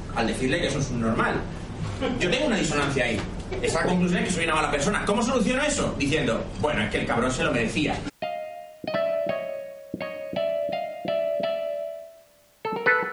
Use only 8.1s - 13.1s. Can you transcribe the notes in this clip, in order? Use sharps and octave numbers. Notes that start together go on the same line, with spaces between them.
D#5 F5
D#5
D5 E5
C#5 D#5
C#5 D#5
D5 E5
D#5 F5
D5 E5
D5 E5
A4
A#4
A4 B4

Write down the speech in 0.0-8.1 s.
al decirle que eso es un normal. Yo tengo una disonancia ahí. Esa conclusión es que soy una mala persona. ¿Cómo soluciono eso? Diciendo, bueno, es que el cabrón se lo merecía.